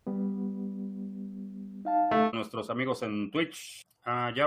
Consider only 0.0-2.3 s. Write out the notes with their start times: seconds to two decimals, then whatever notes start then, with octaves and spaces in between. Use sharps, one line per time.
0.07 G3 B3
1.85 D#4 F5 A5
2.11 A3